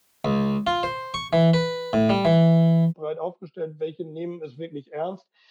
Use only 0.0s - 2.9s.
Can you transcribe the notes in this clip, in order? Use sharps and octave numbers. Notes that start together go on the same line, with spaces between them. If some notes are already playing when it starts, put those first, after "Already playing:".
C#2
F4
C5
C#6
E3
B4
A2
G3
E3